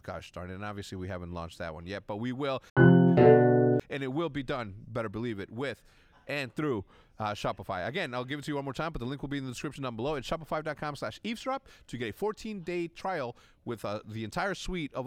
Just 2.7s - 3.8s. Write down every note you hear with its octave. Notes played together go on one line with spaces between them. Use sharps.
C3 F3 F#6
B2 D3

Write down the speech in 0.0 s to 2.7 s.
Gosh darn it. And obviously, we haven't launched that one yet, but we will.